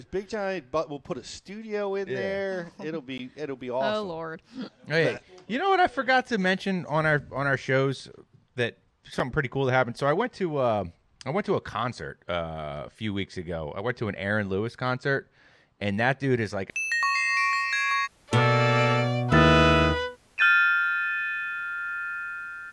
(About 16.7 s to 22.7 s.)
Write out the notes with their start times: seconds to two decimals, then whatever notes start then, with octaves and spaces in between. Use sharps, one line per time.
16.76 E7
16.92 A#6
17.03 C#6
17.15 C7
17.37 D7
17.53 A#6
17.73 G#6
17.91 C#6
18.33 B2 A#3 A4 D5
19.32 D#2 D#3 G#3 E4 B4 E5 D#6 A6
20.38 F6 G6 A6 D#7 E7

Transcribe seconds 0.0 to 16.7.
big giant, but we'll put a studio in Yeah. there. It'll be it'll be awesome. Oh. Lord. Hey, you know what I forgot to mention on our on our shows that something pretty cool that happened. So I went to uh, I went to a concert uh, a few weeks ago. I went to an Aaron Lewis concert, and that dude is like